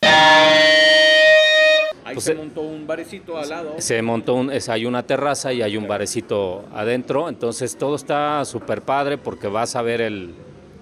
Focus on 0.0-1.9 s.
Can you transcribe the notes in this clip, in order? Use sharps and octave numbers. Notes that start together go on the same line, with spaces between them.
D#5 G5